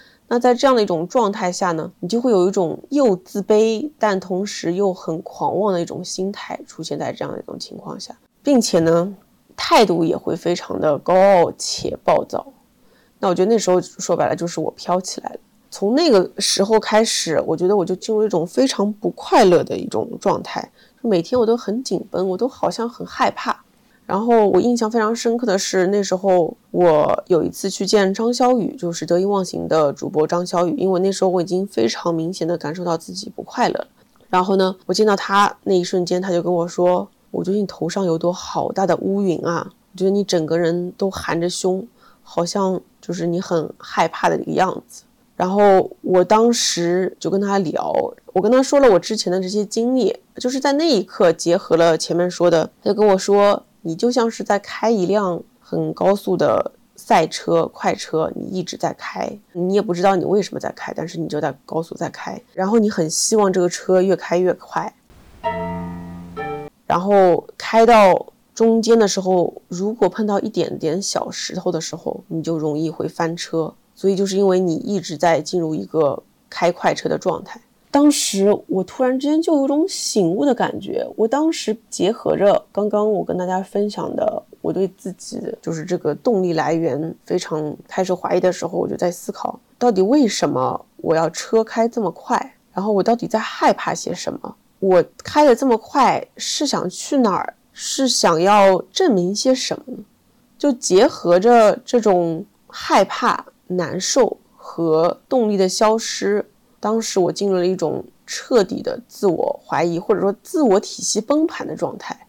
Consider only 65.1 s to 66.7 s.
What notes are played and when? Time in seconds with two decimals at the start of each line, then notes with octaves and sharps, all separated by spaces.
65.44 F2 E4 A4 E5 A#5
66.36 D3 A4 D5 G5